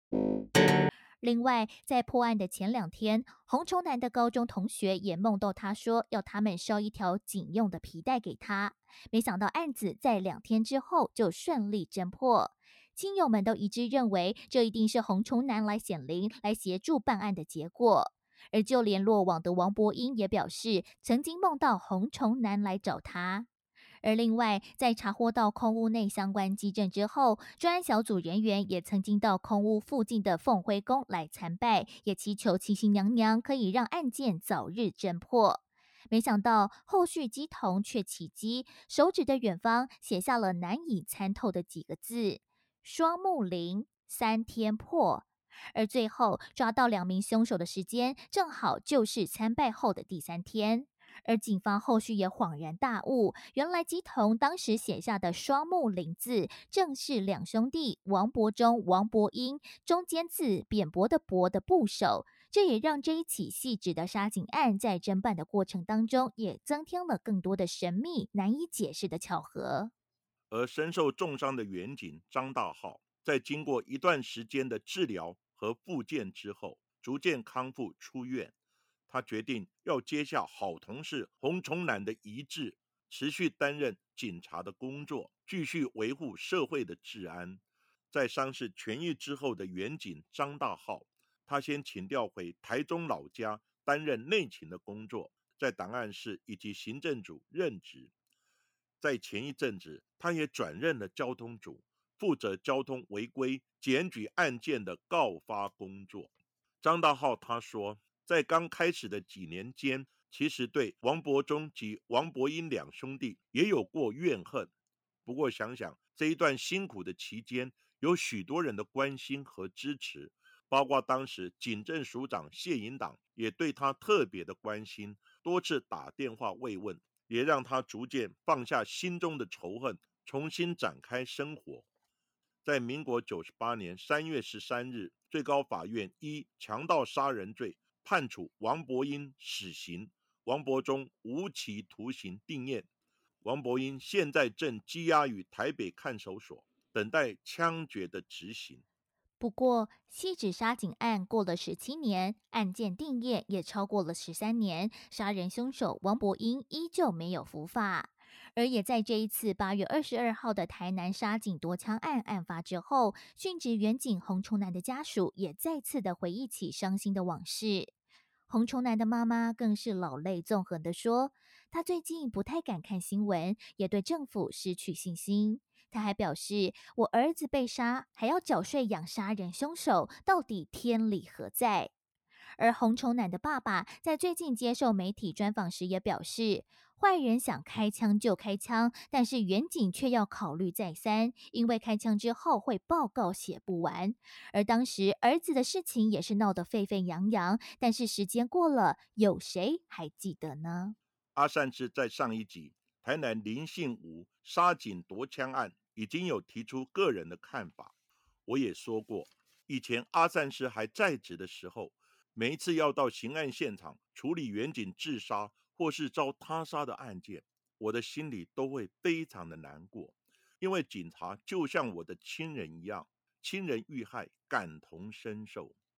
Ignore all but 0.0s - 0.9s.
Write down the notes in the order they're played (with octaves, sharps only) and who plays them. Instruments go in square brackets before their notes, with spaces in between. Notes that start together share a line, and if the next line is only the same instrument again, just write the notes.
[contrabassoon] G#1
[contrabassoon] D#2 [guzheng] D3 F#3
[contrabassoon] D#2 [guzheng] D3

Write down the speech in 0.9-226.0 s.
另外，在破案的前两天，洪崇南的高中同学也梦到他说要他们烧一条警用的皮带给他。没想到案子在两天之后就顺利侦破，亲友们都一致认为这一定是洪崇南来显灵来协助办案的结果。而就连落网的王博英也表示，曾经梦到洪崇南来找他。而另外，在查获到空屋内相关基证之后，专案小组人员也曾经到空屋附近的凤辉宫来参拜，也祈求七星娘娘可以让案件早日侦破。没想到后续机童却起机，手指的远方写下了难以参透的几个字：“双木林三天破。”而最后抓到两名凶手的时间，正好就是参拜后的第三天。而警方后续也恍然大悟，原来基童当时写下的“双木林”字，正是两兄弟王伯忠、王伯英中间字扁薄的“薄”的部首。这也让这一起细致的杀警案在侦办的过程当中，也增添了更多的神秘、难以解释的巧合。而身受重伤的远警张大浩，在经过一段时间的治疗和复健之后，逐渐康复出院。他决定要接下好同事洪崇南的遗志，持续担任警察的工作，继续维护社会的治安。在伤势痊愈之后的远警张大浩，他先请调回台中老家担任内勤的工作，在档案室以及行政组任职。在前一阵子，他也转任了交通组，负责交通违规检举案件的告发工作。张大浩他说。在刚开始的几年间，其实对王伯忠及王伯英两兄弟也有过怨恨。不过想想这一段辛苦的期间，有许多人的关心和支持，包括当时警政署长谢营党也对他特别的关心，多次打电话慰问，也让他逐渐放下心中的仇恨，重新展开生活。在民国九十八年三月十三日，最高法院依强盗杀人罪。判处王伯英死刑，王伯忠无期徒刑定验。王伯英现在正羁押于台北看守所，等待枪决的执行。不过，西指杀警案过了十七年，案件定验也超过了十三年，杀人凶手王伯英依旧没有伏法。而也在这一次八月二十二号的台南杀警夺枪案案发之后，殉职原警洪崇南的家属也再次的回忆起伤心的往事。洪崇南的妈妈更是老泪纵横的说：“他最近不太敢看新闻，也对政府失去信心。他还表示，我儿子被杀，还要缴税养杀人凶手，到底天理何在？”而洪崇南的爸爸在最近接受媒体专访时也表示，坏人想开枪就开枪，但是远景却要考虑再三，因为开枪之后会报告写不完。而当时儿子的事情也是闹得沸沸扬扬，但是时间过了，有谁还记得呢？阿善之在上一集台南林信吴杀警夺枪案已经有提出个人的看法，我也说过，以前阿善师还在职的时候。每一次要到刑案现场处理远警自杀或是遭他杀的案件，我的心里都会非常的难过，因为警察就像我的亲人一样，亲人遇害感同身受。